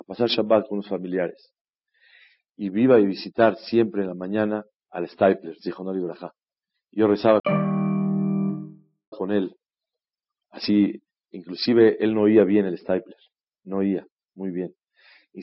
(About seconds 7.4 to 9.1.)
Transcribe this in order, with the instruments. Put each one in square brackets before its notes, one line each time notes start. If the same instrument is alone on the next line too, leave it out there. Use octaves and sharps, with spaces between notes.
[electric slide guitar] D#3 G3 D5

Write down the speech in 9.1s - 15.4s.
con él. Así, inclusive él no oía bien el Stipler no oía, muy bien. Y